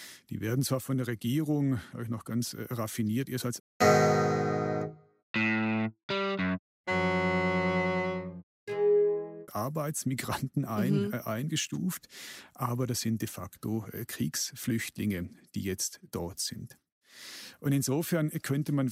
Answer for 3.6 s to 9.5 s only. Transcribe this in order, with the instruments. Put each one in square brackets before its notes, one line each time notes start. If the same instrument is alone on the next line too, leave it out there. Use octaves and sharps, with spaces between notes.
[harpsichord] G#2 B2 D#3
[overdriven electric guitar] A2
G3
F#2
[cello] F#2 F3 [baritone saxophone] F#3
[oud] E3 G#3 G#4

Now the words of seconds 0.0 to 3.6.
Die werden zwar von der Regierung, ich noch ganz äh, raffiniert, erst als